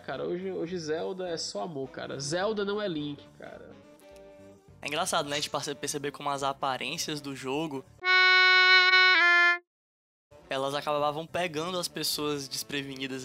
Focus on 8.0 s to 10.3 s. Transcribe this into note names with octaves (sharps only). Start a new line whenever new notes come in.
F#4
F#4
E4
F4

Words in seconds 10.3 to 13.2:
elas acabavam pegando as pessoas desprevenidas